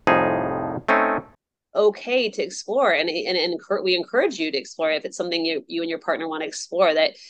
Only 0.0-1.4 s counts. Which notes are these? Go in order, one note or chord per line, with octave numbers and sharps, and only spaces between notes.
C2 F2 A2 F3 D#4 G#4
A3 C4 C#4 D#4